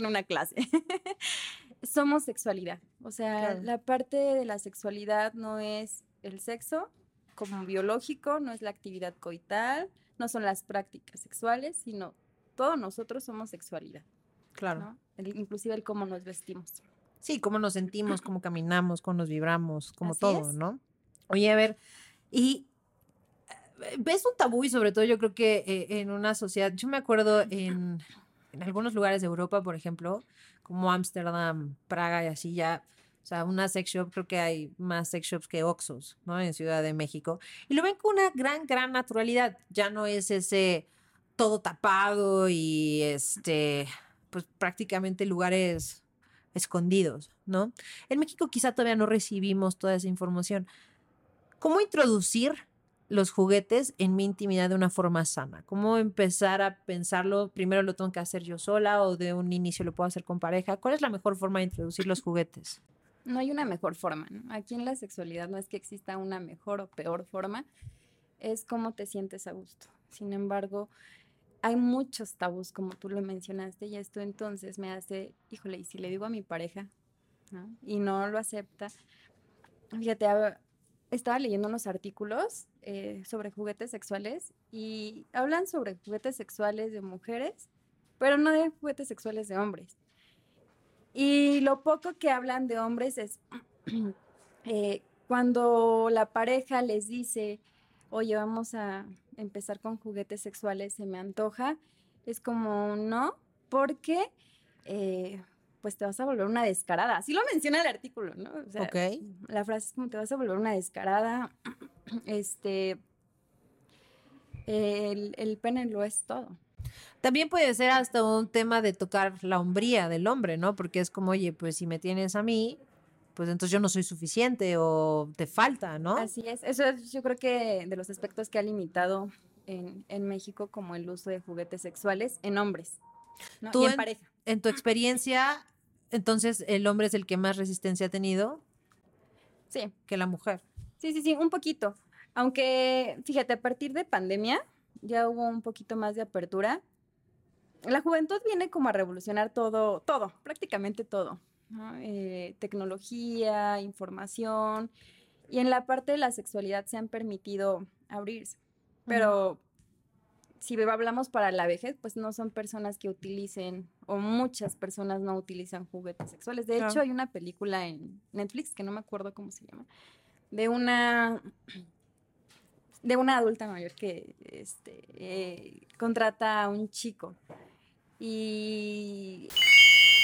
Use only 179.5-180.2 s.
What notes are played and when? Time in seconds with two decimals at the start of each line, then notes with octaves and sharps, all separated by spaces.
179.57 F#7
179.62 C7
179.67 C#7
179.73 F7
179.78 G7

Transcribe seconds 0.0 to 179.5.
en una clase. Somos sexualidad. O sea, Claro. la parte de la sexualidad no es el sexo como biológico, no es la actividad coital, no son las prácticas sexuales, sino todos nosotros somos sexualidad. Claro. ¿no? El- inclusive el cómo nos vestimos. Sí, cómo nos sentimos, cómo caminamos, cómo nos vibramos, como Así todo, es. ¿no? Oye, a ver, y eh, ves un tabú y sobre todo yo creo que eh, en una sociedad, yo me acuerdo en, en algunos lugares de Europa, por ejemplo, como Ámsterdam, Praga y así ya, o sea, una sex shop, creo que hay más sex shops que Oxos, ¿no? En Ciudad de México. Y lo ven con una gran, gran naturalidad. Ya no es ese todo tapado y este, pues prácticamente lugares escondidos, ¿no? En México quizá todavía no recibimos toda esa información. ¿Cómo introducir los juguetes en mi intimidad de una forma sana? ¿Cómo empezar a pensarlo? Primero lo tengo que hacer yo sola o de un inicio lo puedo hacer con pareja. ¿Cuál es la mejor forma de introducir los juguetes? No hay una mejor forma. Aquí en la sexualidad no es que exista una mejor o peor forma, es cómo te sientes a gusto. Sin embargo, hay muchos tabús, como tú lo mencionaste, y esto entonces me hace, híjole, y si le digo a mi pareja. Y no lo acepta, fíjate, estaba leyendo unos artículos eh, sobre juguetes sexuales y hablan sobre juguetes sexuales de mujeres, pero no de juguetes sexuales de hombres. Y lo poco que hablan de hombres es eh, cuando la pareja les dice, oye, vamos a empezar con juguetes sexuales, se me antoja, es como, no, porque eh, pues te vas a volver una descarada. Así lo menciona el artículo, ¿no? O sea, la frase es como te vas a volver una descarada, este, el, el pene lo es todo. También puede ser hasta un tema de tocar la hombría del hombre, ¿no? Porque es como, oye, pues si me tienes a mí, pues entonces yo no soy suficiente o te falta, ¿no? Así es, eso es yo creo que de los aspectos que ha limitado en, en México como el uso de juguetes sexuales en hombres, ¿no? Tú y en, en- pareja. En tu experiencia, entonces el hombre es el que más resistencia ha tenido Sí, que la mujer. sí, sí, sí, un poquito. Aunque, fíjate, a partir de pandemia ya hubo un poquito más de apertura. La juventud viene como a revolucionar todo, todo, prácticamente todo. ¿No? Eh, tecnología, información. Y en la parte de la sexualidad se han permitido abrirse. Pero si hablamos para la vejez, pues no son personas que utilicen, o muchas personas no utilizan juguetes sexuales. De hecho, hay una película en Netflix, que no me acuerdo cómo se llama, de una de una adulta mayor que este, eh, contrata a un chico y